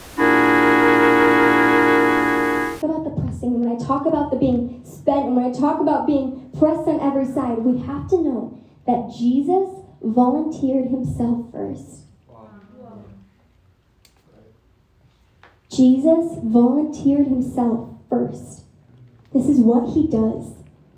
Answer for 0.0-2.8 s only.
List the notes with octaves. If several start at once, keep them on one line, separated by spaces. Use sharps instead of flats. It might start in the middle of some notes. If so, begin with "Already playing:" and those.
A#2 D4 E4 F#4 G#4 A#4